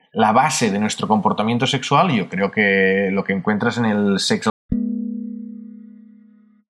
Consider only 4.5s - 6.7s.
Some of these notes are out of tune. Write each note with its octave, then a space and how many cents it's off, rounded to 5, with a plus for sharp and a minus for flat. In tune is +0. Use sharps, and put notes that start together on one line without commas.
G#3 +15 B3 -40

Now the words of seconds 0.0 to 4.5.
la base de nuestro comportamiento sexual, yo creo que lo que encuentras en el sexo